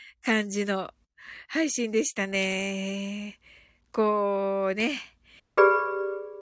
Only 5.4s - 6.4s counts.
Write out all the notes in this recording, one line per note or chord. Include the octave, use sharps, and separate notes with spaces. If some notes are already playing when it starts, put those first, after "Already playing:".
G4 G#4 B4 D5 B5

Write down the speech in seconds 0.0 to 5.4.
感じの配信でしたね。こうね。